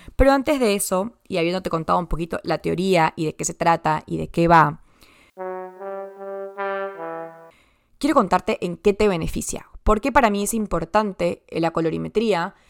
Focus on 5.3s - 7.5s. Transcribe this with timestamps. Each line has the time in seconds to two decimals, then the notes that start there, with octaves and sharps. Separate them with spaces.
5.38 F#3
5.79 G3
6.17 G3
6.57 G3
6.97 E3